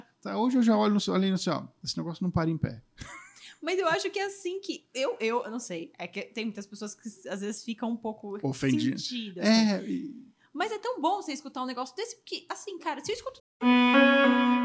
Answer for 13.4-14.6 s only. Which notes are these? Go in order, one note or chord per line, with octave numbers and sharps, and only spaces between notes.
B3
C#4
B3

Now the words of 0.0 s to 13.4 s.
Tá, hoje eu já olho no seu Aline assim, ó, esse negócio não para em pé. Mas eu acho que é assim que. Eu, eu, eu não sei. É que tem muitas pessoas que às vezes ficam um pouco Ofendidas. sentidas. É, e- Mas é tão bom você escutar um negócio desse, porque, assim, cara, se eu escuto